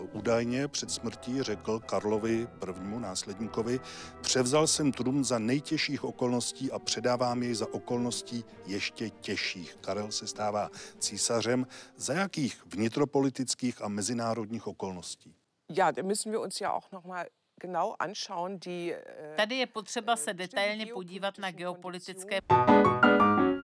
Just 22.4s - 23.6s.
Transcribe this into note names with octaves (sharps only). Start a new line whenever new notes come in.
B2 A5
G#3 B3 D4 A5
B2 C#6
G#3 B3 D4 F6
G#2 D6
F#3 C#4